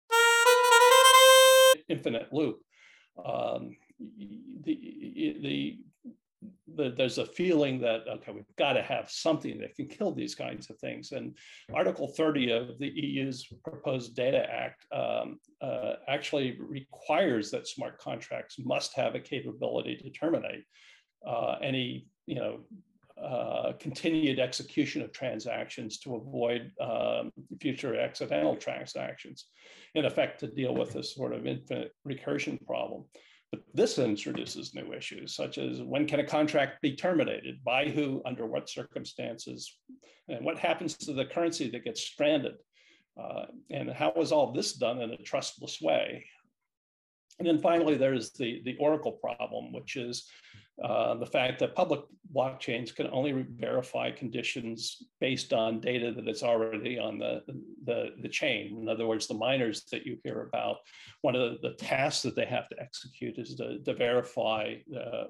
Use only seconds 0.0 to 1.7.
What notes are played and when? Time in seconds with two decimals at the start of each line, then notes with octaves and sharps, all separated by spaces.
0.12 A#4
0.46 B4
0.63 B4
0.71 A#4
0.80 B4
0.91 C5
1.03 C5
1.13 C5